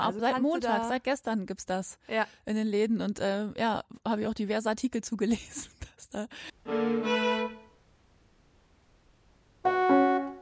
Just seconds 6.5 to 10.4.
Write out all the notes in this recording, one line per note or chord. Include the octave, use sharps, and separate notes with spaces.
D3 A#3
A3 B4
F#4 F#5
C#4